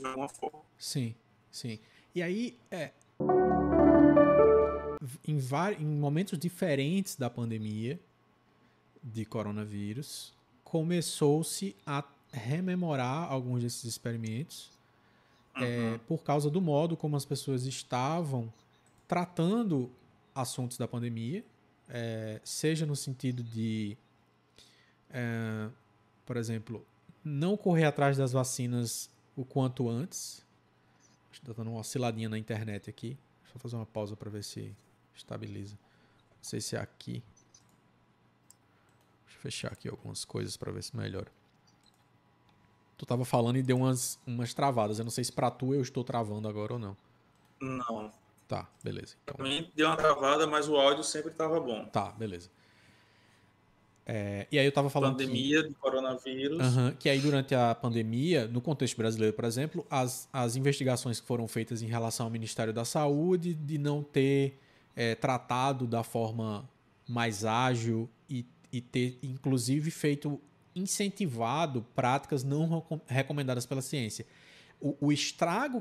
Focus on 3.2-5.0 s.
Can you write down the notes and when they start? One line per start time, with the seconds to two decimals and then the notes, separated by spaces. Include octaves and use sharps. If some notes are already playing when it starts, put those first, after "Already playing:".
Already playing: D2 D3 F#3
3.29 F#4
3.51 F#4
3.72 E4
3.79 D4
3.86 E4
3.94 D4
4.16 D5
4.39 A4